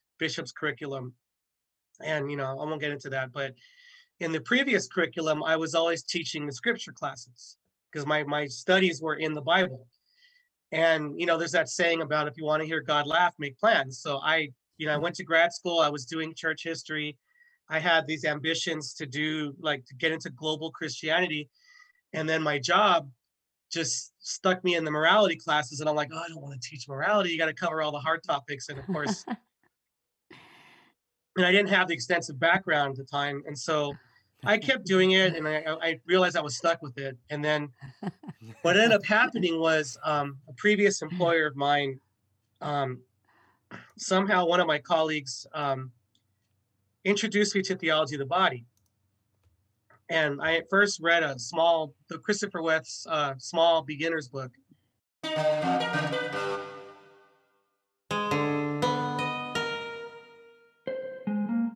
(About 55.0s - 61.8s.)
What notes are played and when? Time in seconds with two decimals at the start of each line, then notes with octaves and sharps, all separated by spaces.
55.23 D#4
55.36 D3
55.62 E2
55.80 A#4
55.93 C#3
56.12 B4
56.33 G2
58.11 G#3
58.31 D3
58.82 B3
59.19 D#5
59.55 A#4
60.87 C5
61.27 G#3
61.49 A#3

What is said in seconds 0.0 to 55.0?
bishop's curriculum and you know I won't get into that but in the previous curriculum I was always teaching the scripture classes because my my studies were in the Bible. And you know there's that saying about if you want to hear God laugh make plans. So I you know I went to grad school I was doing church history. I had these ambitions to do like to get into global Christianity. And then my job just stuck me in the morality classes and i'm like oh i don't want to teach morality you got to cover all the hard topics. And of course and i didn't have the extensive background at the time. And so i kept doing it and i, I realized i was stuck with it and then what ended up happening was um, a previous employer of mine um, somehow one of my colleagues um, introduced me to theology of the body and I first read a small, the Christopher West's uh, small beginner's book,